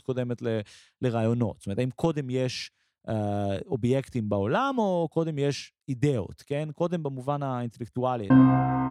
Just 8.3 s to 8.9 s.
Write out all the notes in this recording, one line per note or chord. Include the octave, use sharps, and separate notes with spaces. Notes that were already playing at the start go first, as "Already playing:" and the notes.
Already playing: C2 C3 C5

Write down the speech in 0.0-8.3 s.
קודמת לרעיונות. זאת אומרת, האם קודם יש אובייקטים בעולם, או קודם יש אידאות, כן? קודם במובן האינטלקטואלי.